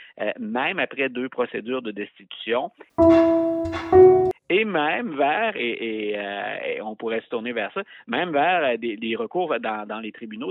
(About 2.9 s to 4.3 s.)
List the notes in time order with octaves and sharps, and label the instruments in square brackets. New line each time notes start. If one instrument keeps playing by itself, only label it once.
[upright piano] E4
F#4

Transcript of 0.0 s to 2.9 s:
euh, même après deux procédures de destitution,